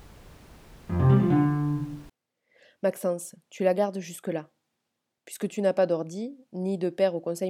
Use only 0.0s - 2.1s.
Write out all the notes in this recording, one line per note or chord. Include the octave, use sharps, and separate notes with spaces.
F2
C3
G3
F3
D3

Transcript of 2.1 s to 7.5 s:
Maxence, tu la gardes jusque-là. Puisque tu n'as pas d'ordi, ni de père au conseil